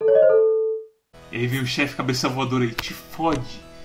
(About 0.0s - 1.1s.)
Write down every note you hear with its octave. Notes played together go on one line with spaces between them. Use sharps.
A4
C#5
D#5
C5
A4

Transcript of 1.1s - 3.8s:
e aí vem o chefe cabeça voadora e te fode